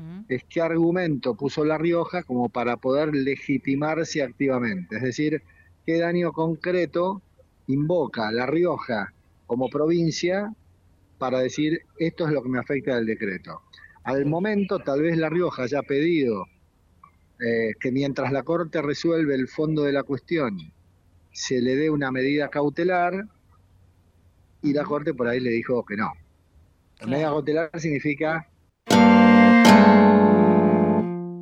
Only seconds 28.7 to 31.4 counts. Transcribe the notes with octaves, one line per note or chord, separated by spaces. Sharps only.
G2 A#3 C5 F5
G2 G#3 A3
F3